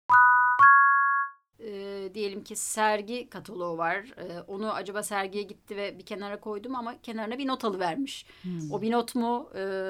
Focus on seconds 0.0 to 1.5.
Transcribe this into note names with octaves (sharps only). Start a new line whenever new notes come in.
B5 D#6 F#6
C#6 F6 G#6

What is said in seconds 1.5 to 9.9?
e, diyelim ki sergi kataloğu var. E, onu acaba sergiye gitti ve bir kenara koydum ama kenarına bir not alıvermiş. Hmm. O bir not mu? E,